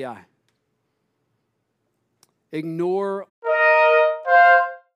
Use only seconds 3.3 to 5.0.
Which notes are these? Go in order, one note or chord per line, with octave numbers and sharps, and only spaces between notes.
A#4 D#5
C5 F5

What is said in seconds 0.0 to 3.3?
I. Ignore